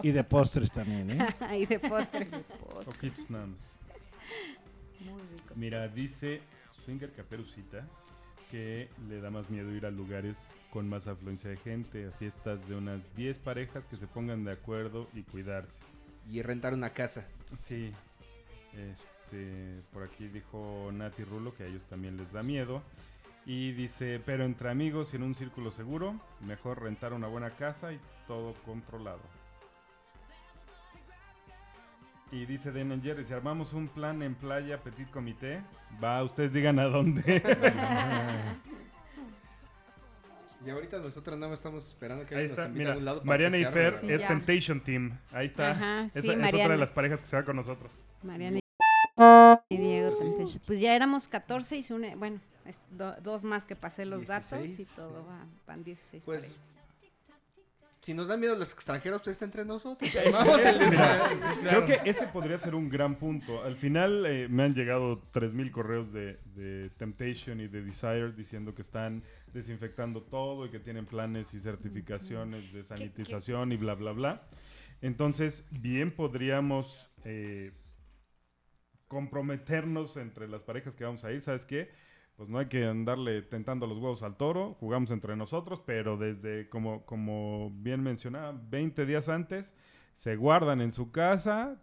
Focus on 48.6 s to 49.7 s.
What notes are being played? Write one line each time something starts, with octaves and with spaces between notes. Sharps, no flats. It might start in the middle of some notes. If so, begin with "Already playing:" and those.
A5
A#3